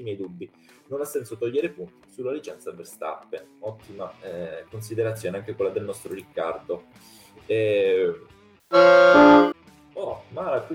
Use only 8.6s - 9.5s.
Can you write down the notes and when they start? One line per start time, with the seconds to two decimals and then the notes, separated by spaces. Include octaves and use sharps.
8.74 F3 C#5 F6
9.14 D4 G#4